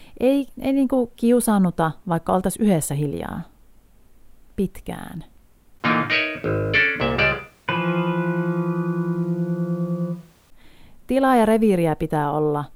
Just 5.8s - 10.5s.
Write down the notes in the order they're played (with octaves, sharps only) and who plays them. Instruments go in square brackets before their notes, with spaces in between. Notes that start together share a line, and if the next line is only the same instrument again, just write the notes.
[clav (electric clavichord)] A#2 D3 E3 A#3 D#4 F4
D#4 A#4 B4 C#5 E5
G#1
C#4 D4 A4 D5
C2 A#2 E5
C#2 G3 G#3 D5 A5
[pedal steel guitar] E3 F3 B4